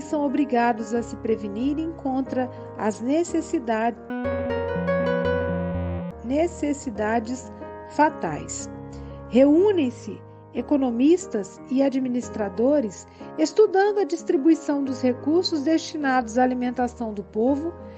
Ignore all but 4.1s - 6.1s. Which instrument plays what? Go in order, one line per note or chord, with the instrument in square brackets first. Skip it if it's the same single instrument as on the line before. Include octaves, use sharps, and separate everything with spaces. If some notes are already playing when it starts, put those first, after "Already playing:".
Already playing: [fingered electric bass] B3 [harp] B4
[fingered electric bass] F2 [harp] C#5
[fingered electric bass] F2 [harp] A#4
[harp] B4
[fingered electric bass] F3
[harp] C#5
[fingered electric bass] B3
[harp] B4
[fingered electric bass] F2 [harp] B4
[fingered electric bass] F3
F2